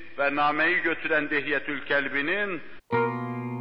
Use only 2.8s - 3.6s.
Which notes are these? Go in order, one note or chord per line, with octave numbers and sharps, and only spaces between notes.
B2 A#3 F4 A#4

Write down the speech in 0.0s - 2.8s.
ve nameyi götüren Dehiyetül Kelbi'nin